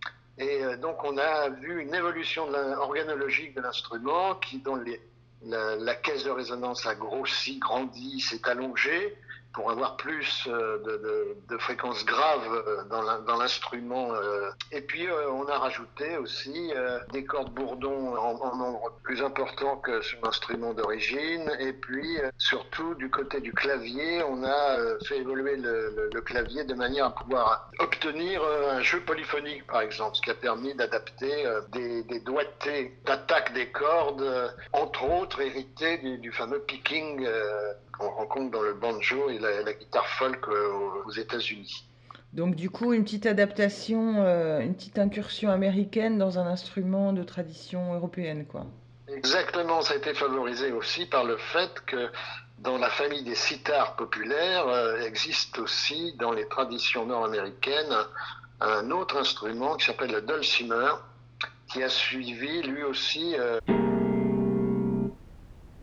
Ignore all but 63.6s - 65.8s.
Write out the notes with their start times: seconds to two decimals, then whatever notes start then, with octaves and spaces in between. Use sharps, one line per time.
63.68 C3 G3 A3 A#3 G#4 A#4